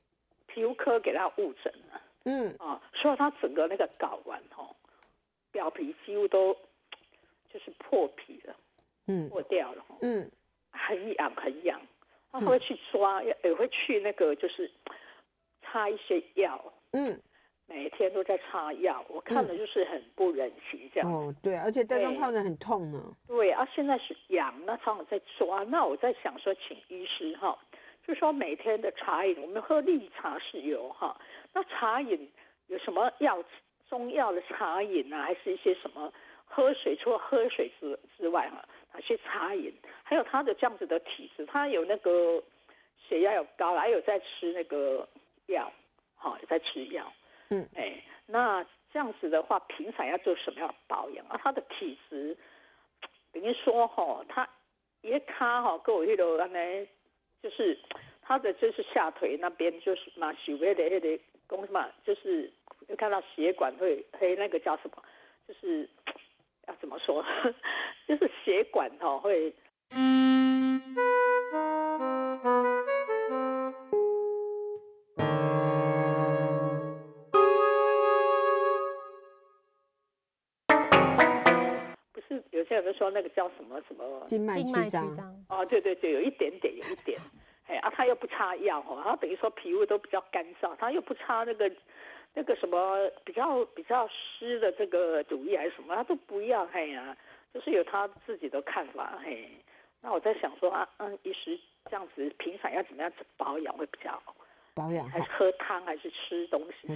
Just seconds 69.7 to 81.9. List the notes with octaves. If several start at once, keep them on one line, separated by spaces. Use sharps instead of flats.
C4
B4
D#4
C4
B3
B4
C#5
A4
C4
G#4
D3 D#3 C#5
G4 G#4 C#5 D#6
D4 D#4 A4
F2 C3 D#3 F#3 G#4 C#5
B3 D#4 E4
F3 B3 E4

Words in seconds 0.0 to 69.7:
皮肤科给他误诊了。嗯啊，所以他整个那个睾丸哦，表皮几乎都就是破皮了，嗯，破掉了，嗯，很痒很痒。他会去抓，也也会去那个就是擦一些药，嗯。每天都在擦药，我看了就是很不忍心这样。哦，对，而且带状疱疹很痛呢。对啊，现在是痒，那常常在抓。那我在想说，请医师哈，就说每天的茶饮，我们喝绿茶是有哈。那茶饮有什么药？中药的茶饮啊，还是一些什么喝水？除了喝水之之外哈，哪些茶饮？还有他的这样子的体质，他有那个血压有高，还有在吃那个药，哈，有在吃药。嗯，哎，那这样子的话，平常要做什么样的保养啊？他的体质，等于说哈，他一卡哈，跟我那个呢，就是他的就是下腿那边就是嘛，血位的那个公什么，就是就看到血管会黑，那个叫什么？就是要怎么说？就是血管哈会，